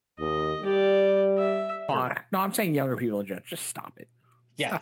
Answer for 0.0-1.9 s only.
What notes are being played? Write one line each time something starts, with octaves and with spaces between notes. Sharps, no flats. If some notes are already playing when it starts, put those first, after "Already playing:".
D#2 D#5
G3 G4 D5
E5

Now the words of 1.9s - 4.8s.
No, I, no, I'm saying younger people general. Just stop it. Yeah.